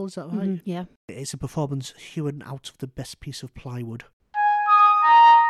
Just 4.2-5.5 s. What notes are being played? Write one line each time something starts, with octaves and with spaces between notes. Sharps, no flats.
G#5
D#6
A#5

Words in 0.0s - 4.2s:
Is that right? Mhm, yeah. It's a performance hewn out of the best piece of plywood.